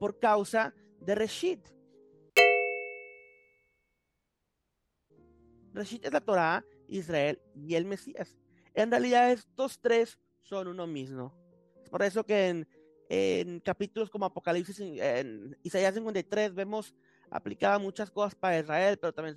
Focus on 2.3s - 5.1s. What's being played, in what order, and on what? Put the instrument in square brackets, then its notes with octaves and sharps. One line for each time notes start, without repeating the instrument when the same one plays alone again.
[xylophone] G#4 B4 F5 [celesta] C#7 E7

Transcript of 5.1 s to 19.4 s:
Reshit es la Torah Israel y el Mesías. En realidad estos tres son uno mismo. Es por eso que en, capítulos como Apocalipsis, en Isaías 53, vemos aplicadas muchas cosas para Israel, pero también